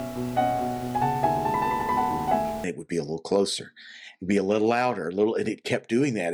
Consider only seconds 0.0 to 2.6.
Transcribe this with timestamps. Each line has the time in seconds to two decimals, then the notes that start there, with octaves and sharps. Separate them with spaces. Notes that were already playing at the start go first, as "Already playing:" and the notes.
Already playing: B2 C#4 E5
0.16 B2
0.36 C#4 D#5 F#5
0.59 B2
0.81 B2
0.95 G#5
1.01 C#3 F#5 A5
1.23 D#2 E5 G#5
1.45 G#3 A5
1.54 B5
1.62 A5
1.67 B3 B5
1.80 A5
1.88 G#3 B5
1.97 F#5 A5
2.10 D#2
2.28 F#5
2.31 A3 E5 G#5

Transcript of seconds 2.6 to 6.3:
It would be a little closer, it'd be a little louder, a little, and it kept doing that.